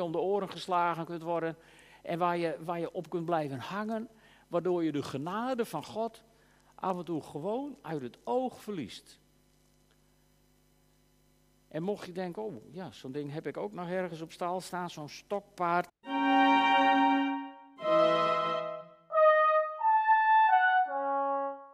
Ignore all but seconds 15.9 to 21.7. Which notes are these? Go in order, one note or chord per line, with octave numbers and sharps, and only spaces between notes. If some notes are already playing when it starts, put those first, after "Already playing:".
C#4 G5 A#5
E3 D#5 E5 C6
D#5
A5
F#5
C#4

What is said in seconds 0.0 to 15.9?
om de oren geslagen kunt worden en waar je, waar je op kunt blijven hangen, waardoor je de genade van God af en toe gewoon uit het oog verliest. En mocht je denken, oh ja, zo'n ding heb ik ook nog ergens op stal staan, zo'n stokpaard.